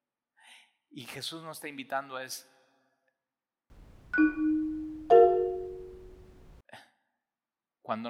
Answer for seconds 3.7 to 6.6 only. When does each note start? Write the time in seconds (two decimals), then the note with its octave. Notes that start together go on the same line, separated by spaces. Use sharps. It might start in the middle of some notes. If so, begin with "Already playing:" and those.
4.14 D#4 F#6
5.10 F#4 G#4 A#4 F5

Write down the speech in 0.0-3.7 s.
Y Jesús nos está invitando es,